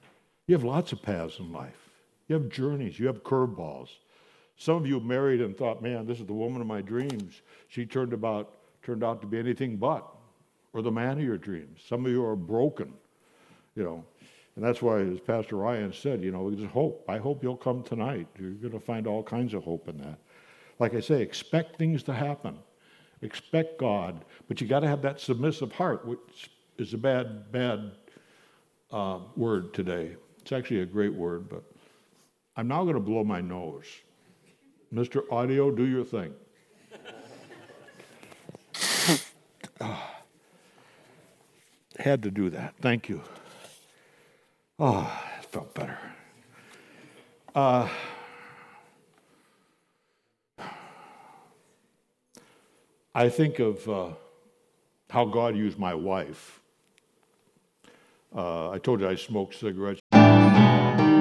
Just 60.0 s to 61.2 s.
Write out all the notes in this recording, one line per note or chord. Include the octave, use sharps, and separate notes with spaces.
A2 E3 G3 B3 D4
E2 B2 G#3 B3
D#3 G3